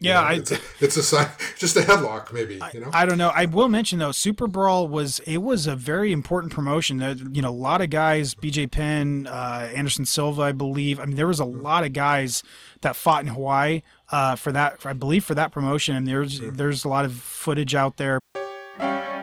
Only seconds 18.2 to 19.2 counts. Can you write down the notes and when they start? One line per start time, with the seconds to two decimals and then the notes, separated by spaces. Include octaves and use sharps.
18.35 G4 C#5
18.80 G3 C#4 E5 F5 G5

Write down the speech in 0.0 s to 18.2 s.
Yeah, you know, I, it's, a, it's a sign, just a headlock, maybe. You know, I, I don't know. I will mention though, Super Brawl was it was a very important promotion. That you know, a lot of guys, BJ Penn, uh, Anderson Silva, I believe. I mean, there was a lot of guys that fought in Hawaii uh, for that. I believe for that promotion, and there's there's a lot of footage out there.